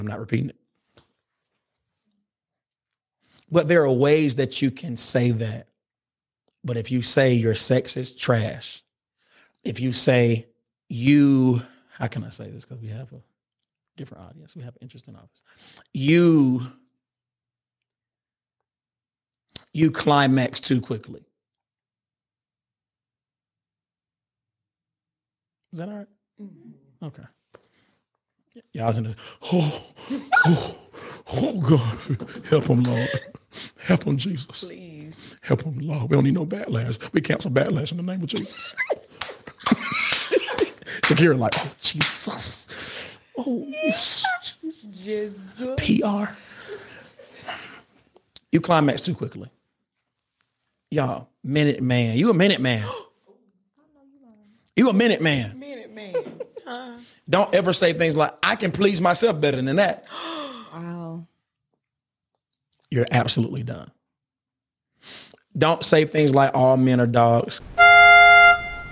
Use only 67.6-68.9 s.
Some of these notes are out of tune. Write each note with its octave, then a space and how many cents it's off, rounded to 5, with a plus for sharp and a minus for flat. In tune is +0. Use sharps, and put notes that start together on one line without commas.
G#4 +0 F5 +0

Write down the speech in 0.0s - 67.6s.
I'm not repeating it. But there are ways that you can say that. But if you say your sex is trash, if you say you, how can I say this? Because we have a different audience, we have an interesting audience. You, you climax too quickly. Is that all right? Mm-hmm. Okay. Yeah, I was in the oh, oh, oh God, help him, Lord, help him, Jesus, Please. help him, Lord. We don't need no backlash. We cancel backlash in the name of Jesus. Shakira like, oh Jesus. Oh Jesus. PR. You climax too quickly. Y'all, minute man. You a minute man. You a minute man. Minute man. Don't ever say things like, I can please myself better than that. Wow. You're absolutely done. Don't say things like all men are dogs